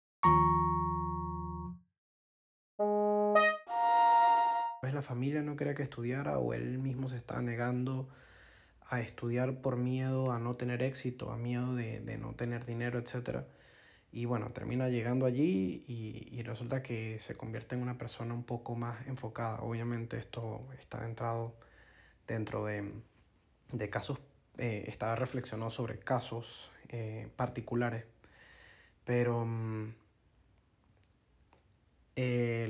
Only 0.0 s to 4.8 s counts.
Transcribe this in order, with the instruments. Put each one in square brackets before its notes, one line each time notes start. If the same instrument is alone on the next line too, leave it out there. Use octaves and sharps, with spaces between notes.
[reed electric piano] D#2 F3 A#5 C#6
[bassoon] G#3
[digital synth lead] D#5
[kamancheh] F5 A#5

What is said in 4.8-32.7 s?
vez la familia no quería que estudiara o él mismo se está negando a estudiar por miedo a no tener éxito, a miedo de, de no tener dinero, etcétera y bueno, termina llegando allí y, y, resulta que se convierte en una persona un poco más enfocada. Obviamente esto está entrado dentro de, de casos, eh, está reflexionado sobre casos eh, particulares. Pero mm, eh,